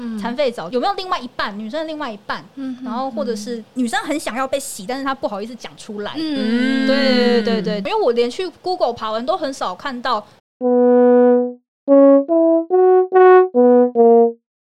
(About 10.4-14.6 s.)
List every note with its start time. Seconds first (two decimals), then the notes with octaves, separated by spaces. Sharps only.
10.63 B3
11.89 C#4
12.29 E4
12.71 F#4
13.13 F#4
13.55 B3
13.96 A#3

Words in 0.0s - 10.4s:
残废澡有没有另外一半，女生的另外一半，然后或者是女生很想要被洗，但是她不好意思讲出来。嗯。对对对对，因为我连去 Google 爬文都很少看到